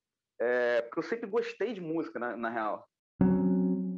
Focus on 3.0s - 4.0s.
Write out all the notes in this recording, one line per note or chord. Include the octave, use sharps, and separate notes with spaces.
F#3 C4 C#4